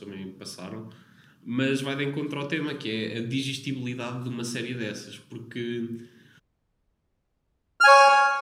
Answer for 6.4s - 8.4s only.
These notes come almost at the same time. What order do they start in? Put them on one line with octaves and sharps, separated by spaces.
F6 G#5 C#5